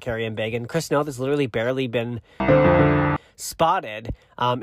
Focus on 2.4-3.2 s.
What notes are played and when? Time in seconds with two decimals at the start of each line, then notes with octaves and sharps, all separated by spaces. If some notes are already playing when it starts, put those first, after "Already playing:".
Already playing: C2
2.48 D3 C4
2.64 F2
2.79 D3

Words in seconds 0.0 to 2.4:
Carrie and Big. And Chris Noth has literally barely been